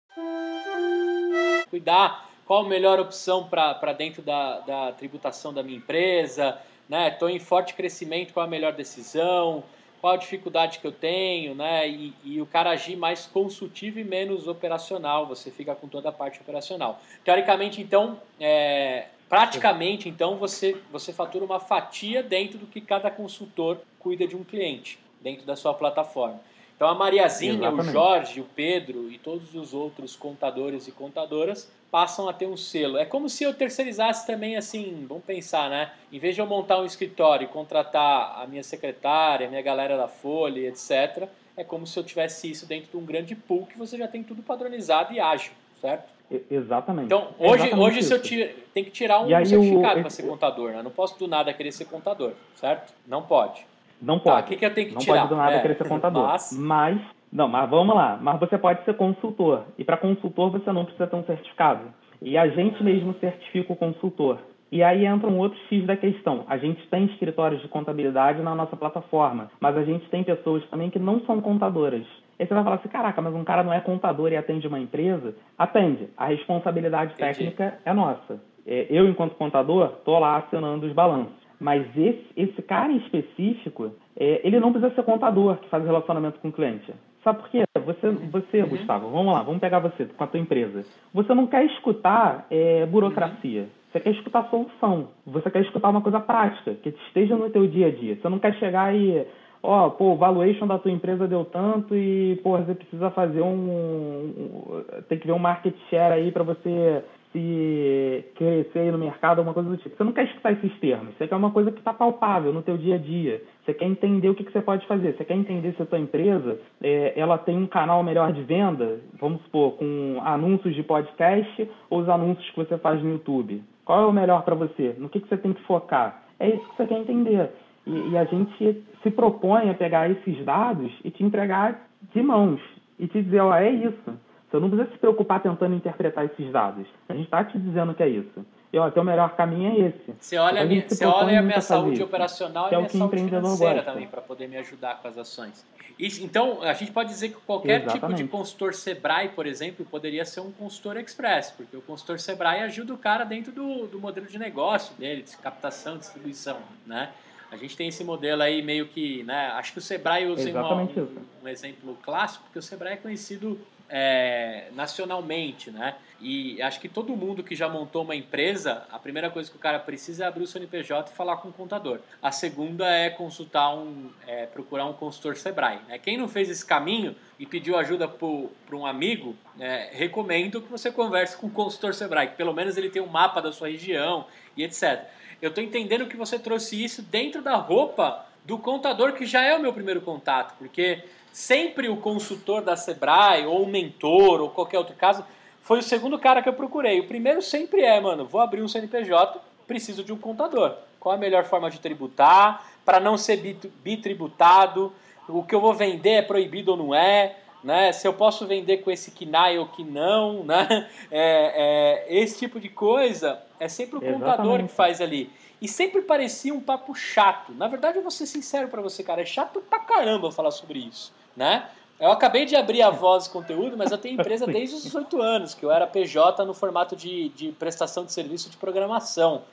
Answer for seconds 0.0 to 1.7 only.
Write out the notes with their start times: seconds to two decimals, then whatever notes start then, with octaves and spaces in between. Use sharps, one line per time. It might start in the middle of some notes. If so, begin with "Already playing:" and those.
0.16 E4 G5
0.66 G4
0.74 F4
1.32 E5